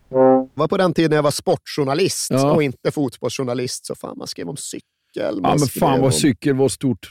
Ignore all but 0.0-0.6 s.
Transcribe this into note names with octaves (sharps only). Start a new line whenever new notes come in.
C3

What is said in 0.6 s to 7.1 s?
var på den tiden jag var sportjournalist Ja. och inte fotbollsjournalist. Så fan, man skrev om cykel. man Ja, men fan om- vad cykel var stort